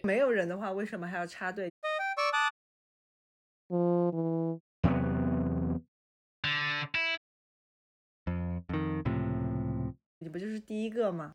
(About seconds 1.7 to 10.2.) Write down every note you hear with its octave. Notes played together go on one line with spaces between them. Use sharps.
D#5
G5
D5 C#6 E6
A5 D6 D#6 F#6
F3
E3
E2 C3 F#3 B3
D3
E4
F2
F2 D#3
C#2 A2 C3 F3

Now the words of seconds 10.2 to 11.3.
你不就是第一个吗？